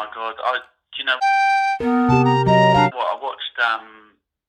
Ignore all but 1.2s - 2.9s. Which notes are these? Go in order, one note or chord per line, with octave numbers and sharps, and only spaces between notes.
G5
B3 A#4
C3 G4 A5
A#5
F#3 D#5 A#5
D4 F5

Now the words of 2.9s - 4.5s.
what? I watched um,